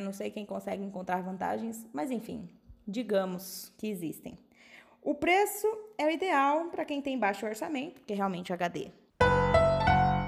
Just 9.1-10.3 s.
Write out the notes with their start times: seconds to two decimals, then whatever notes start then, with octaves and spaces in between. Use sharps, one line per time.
9.20 F#1 B4
9.54 F#1 E5
9.80 A5
9.87 F#1 F#5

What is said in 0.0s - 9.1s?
Não sei quem consegue encontrar vantagens, mas enfim, digamos que existem. O preço é o ideal para quem tem baixo orçamento, porque realmente o HD